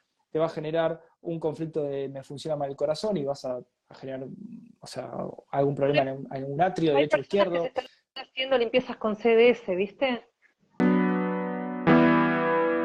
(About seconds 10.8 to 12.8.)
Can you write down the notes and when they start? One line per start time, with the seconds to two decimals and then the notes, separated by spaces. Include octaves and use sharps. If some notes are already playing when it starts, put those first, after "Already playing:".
Already playing: F#3 B3 D4
11.87 E3 G3 B3 E4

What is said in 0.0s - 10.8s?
te va a generar un conflicto de me funciona mal el corazón y vas a, generar, o sea, algún problema en un, atrio derecho izquierdo. Haciendo limpiezas con CDS, ¿viste?